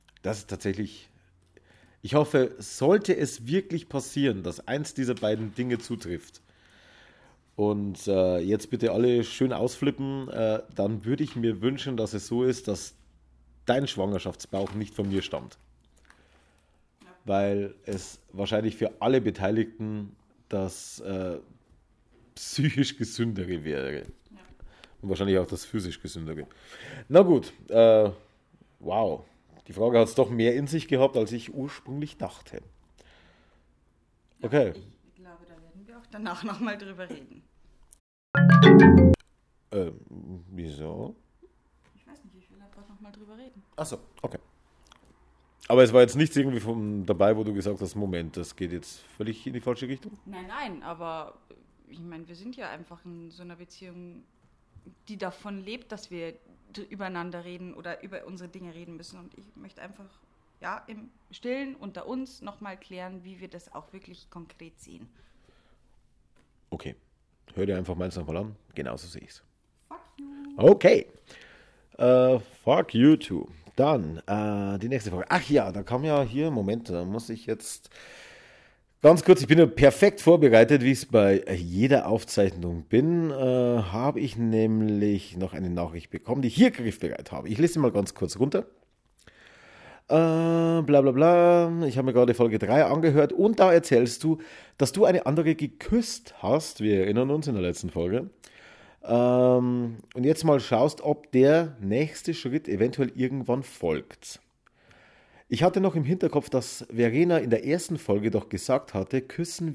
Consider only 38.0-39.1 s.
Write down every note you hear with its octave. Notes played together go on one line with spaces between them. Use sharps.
C#3 F3
E3 D6 G#6
G3 G#3 C#4 F#4 G4 A4
F2 F#3 B3 G6 G#6
C5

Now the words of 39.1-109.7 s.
Ähm, wieso? Ich weiß nicht, ich will einfach nochmal drüber reden. Achso, okay. Aber es war jetzt nichts irgendwie von dabei, wo du gesagt hast, Moment, das geht jetzt völlig in die falsche Richtung? Nein, nein, aber ich meine, wir sind ja einfach in so einer Beziehung, die davon lebt, dass wir übereinander reden oder über unsere Dinge reden müssen. Und ich möchte einfach, ja, im Stillen unter uns nochmal klären, wie wir das auch wirklich konkret sehen. Okay. Hör dir einfach meins nochmal an. Genauso sehe ich es. Fuck you. Okay. Uh, fuck you too. Dann äh, die nächste Frage. Ach ja, da kam ja hier, Moment, da muss ich jetzt ganz kurz, ich bin ja perfekt vorbereitet, wie ich es bei jeder Aufzeichnung bin, äh, habe ich nämlich noch eine Nachricht bekommen, die ich hier griffbereit habe. Ich lese sie mal ganz kurz runter. Äh, bla bla bla. Ich habe mir gerade Folge 3 angehört und da erzählst du, dass du eine andere geküsst hast. Wir erinnern uns in der letzten Folge. Ähm, und jetzt mal schaust, ob der nächste Schritt eventuell irgendwann folgt. Ich hatte noch im Hinterkopf, dass Verena in der ersten Folge doch gesagt hatte, Küssen